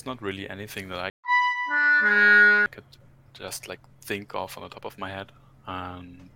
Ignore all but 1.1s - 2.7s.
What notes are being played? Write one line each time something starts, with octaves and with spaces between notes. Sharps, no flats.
B5
D4
G#3